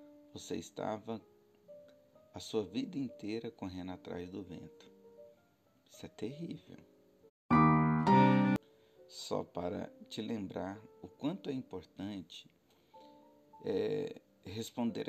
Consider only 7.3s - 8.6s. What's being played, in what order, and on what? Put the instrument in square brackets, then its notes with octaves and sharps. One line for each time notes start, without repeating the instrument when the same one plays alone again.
[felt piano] D#2 [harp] D#4 B5 D6
[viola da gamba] C3 D4 [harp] G3 [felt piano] A#5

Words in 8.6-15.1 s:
Só para te lembrar o quanto é importante é, responder